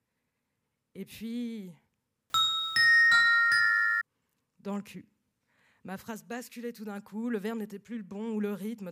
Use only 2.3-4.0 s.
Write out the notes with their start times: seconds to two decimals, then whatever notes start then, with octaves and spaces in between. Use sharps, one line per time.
2.34 E6
2.76 A#6
3.12 F6
3.52 A6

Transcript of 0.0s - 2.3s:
Et puis,